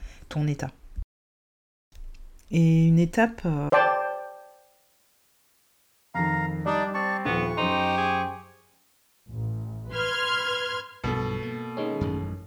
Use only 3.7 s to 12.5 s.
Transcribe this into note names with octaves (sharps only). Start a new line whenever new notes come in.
C5 D5 G5 A5
F2 D#3 F5 A#5
G3 D4 D#4 D5
C4 D5 A5 C#6
D#1 F3 B3 C#6
F#2 D#4 G4 C5 C6
G#4
A1
B4 C6 F6 G#6
B1 G2 B2 F3 A4
A#3
D#3 G#3 C#4
A1 F#2